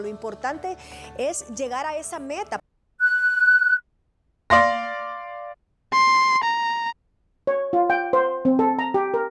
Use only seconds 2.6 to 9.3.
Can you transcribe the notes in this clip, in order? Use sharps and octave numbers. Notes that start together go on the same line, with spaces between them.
F#6
D5 F5 C6 A#6
C6
A#5
C#5
F4
G5
C5
C4
A4
A#5
G4
A#4